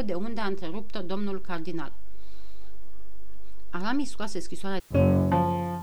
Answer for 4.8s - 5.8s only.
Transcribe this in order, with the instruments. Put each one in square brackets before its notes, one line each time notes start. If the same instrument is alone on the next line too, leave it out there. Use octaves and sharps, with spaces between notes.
[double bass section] F#1 F#2 [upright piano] C#4
[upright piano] F3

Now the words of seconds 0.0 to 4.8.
de unde a întrerupt domnul cardinal. Aramis scoase scrisoarea